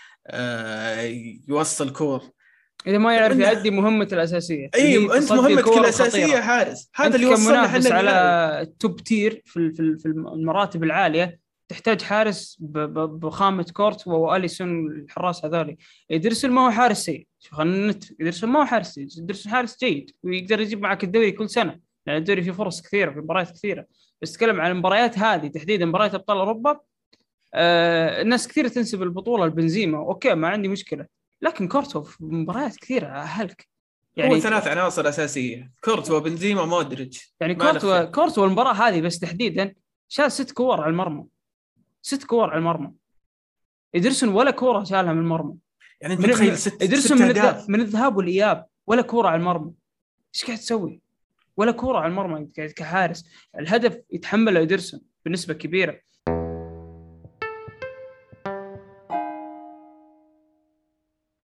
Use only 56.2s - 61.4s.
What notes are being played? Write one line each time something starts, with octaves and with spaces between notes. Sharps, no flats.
E2
A4
C5
G3
D#4 F5 G#5 B5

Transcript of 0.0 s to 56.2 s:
آه يوصل كور؟ إذا ما يعرف يؤدي مهمته الأساسية. اي أنت مهمتك الأساسية. حارس. هذا اللي وصلنا إحنا على. ال top tier في في ال- في المراتب العالية تحتاج حارس بخامة كورتوا وأليسون الحراس هذول ادرسون ما هو حارس سيء. شوف خلينا ادرسون ما هو حارس سيء. ادرسون حارس جيد ويقدر يجيب معك الدوري كل سنة. لأن الدوري فيه فرص كثيرة في مباريات كثيرة. بس تتكلم عن المباريات هذه تحديدا مباريات أبطال أوروبا. آه الناس كثير تنسب البطولة لبنزيما. أوكي ما عندي مشكلة. لكن كورتوا في مباريات كثيرة هلك يعني هو ثلاث عناصر أساسية. كورتوا بنزيما مودريتش. يعني خير. كورتوا المباراة هذه بس تحديدا شال ست كور على المرمى. ست كور على المرمى. ادرسون ولا كورة شالها من المرمى. يعني أنت تخيل ست ادرسون من, الذ... من الذهاب والإياب ولا كورة على المرمى. إيش قاعد تسوي؟ ولا كورة على المرمى كحارس. الهدف يتحمله ادرسون بنسبة كبيرة.